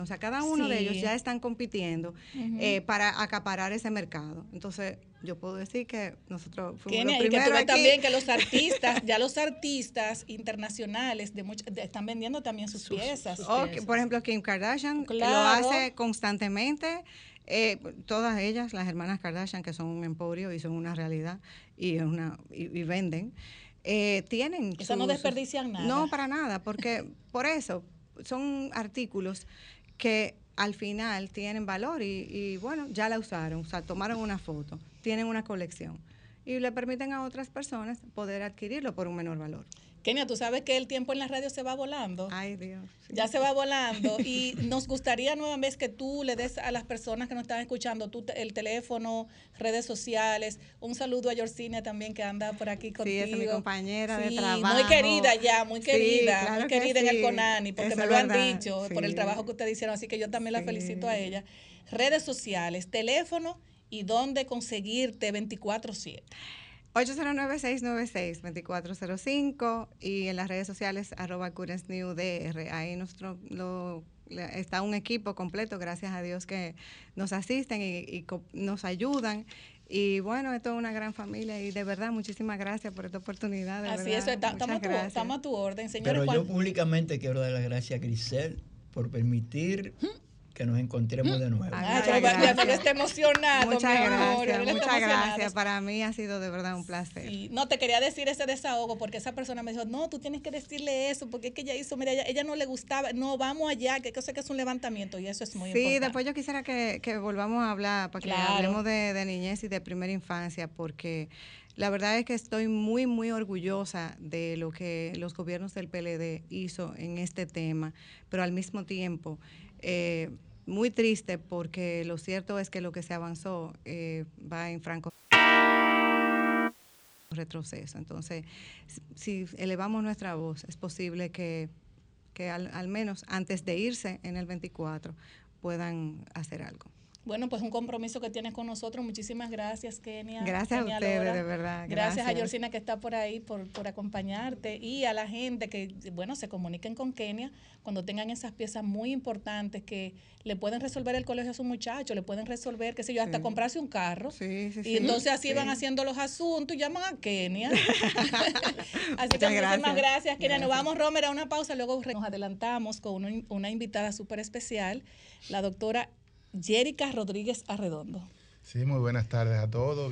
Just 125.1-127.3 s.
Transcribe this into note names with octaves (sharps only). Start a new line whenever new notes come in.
A#3 D#4 E4 G4 A#4